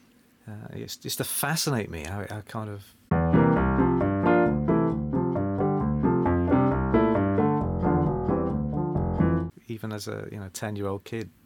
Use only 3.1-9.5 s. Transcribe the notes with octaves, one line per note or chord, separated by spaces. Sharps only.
E2
C3 E3 G3 A#3
C2
C3 F3
G2
F3 A#3 D4 F4
D2
C3 E3 A3 E4
D2
C3 F3
G2
D3 G3
D2
C3 F3 A3
F2
C3 G3 D4
C2
A#2 A3 E4
G2
D3 A3
F1
E2 D3 F3
E1
E2 E3 G3 C4
D2
D3 F3
F1
F2 E3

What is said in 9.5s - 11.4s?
even as a you know ten year old kid,